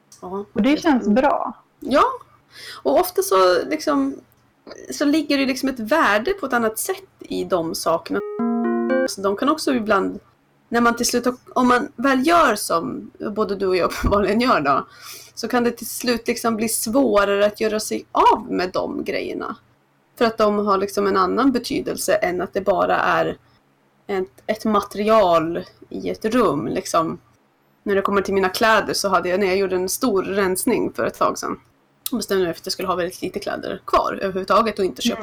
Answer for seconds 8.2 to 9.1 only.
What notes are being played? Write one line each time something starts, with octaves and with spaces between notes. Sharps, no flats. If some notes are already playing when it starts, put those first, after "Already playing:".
Already playing: G#4
A#3
F4
C4 C5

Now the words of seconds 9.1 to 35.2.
Så de kan också ibland, när man till slut, om man väl gör som både du och jag uppenbarligen gör då, så kan det till slut liksom bli svårare att göra sig av med de grejerna. För att de har liksom en annan betydelse än att det bara är ett, ett material i ett rum. Liksom. När det kommer till mina kläder så hade jag, när jag gjorde en stor rensning för ett tag sedan, bestämde mig för att jag skulle ha väldigt lite kläder kvar överhuvudtaget och inte köpa